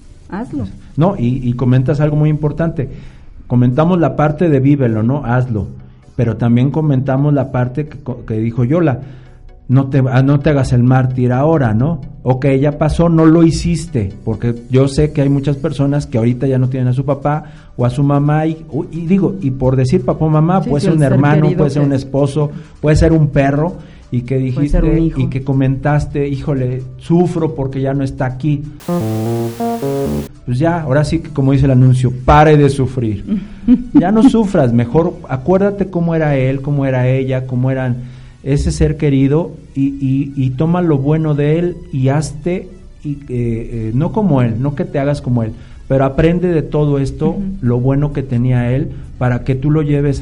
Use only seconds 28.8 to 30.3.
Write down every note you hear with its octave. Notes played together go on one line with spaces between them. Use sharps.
F3
A2
A#2
A#3
C#3
D2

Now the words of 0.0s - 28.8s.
hazlo. No, y, y comentas algo muy importante. Comentamos la parte de vívelo, ¿no? Hazlo. Pero también comentamos la parte que, que dijo Yola no te, ah, no te hagas el mártir ahora, ¿no? Ok, ya pasó, no lo hiciste, porque yo sé que hay muchas personas que ahorita ya no tienen a su papá o a su mamá, y, digo, y por decir papá o mamá, puede ser un hermano, puede ser un esposo, puede ser un perro, y que dijiste y que comentaste, híjole, sufro porque ya no está aquí.